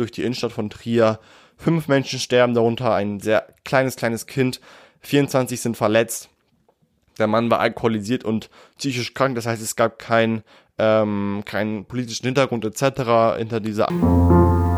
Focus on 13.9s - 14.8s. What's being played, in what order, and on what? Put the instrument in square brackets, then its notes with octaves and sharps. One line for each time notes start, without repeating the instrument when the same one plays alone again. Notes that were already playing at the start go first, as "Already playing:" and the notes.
Already playing: [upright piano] F3
F2
F3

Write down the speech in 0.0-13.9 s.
durch die Innenstadt von Trier. Fünf Menschen sterben, darunter ein sehr kleines, kleines Kind. 24 sind verletzt. Der Mann war alkoholisiert und psychisch krank, das heißt, es gab keinen ähm, keinen politischen Hintergrund etc. hinter dieser